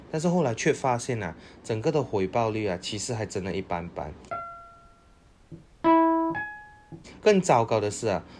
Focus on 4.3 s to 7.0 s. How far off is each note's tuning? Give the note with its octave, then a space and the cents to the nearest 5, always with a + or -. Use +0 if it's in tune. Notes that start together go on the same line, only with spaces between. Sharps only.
F5 -40
E4 -10
G#5 +20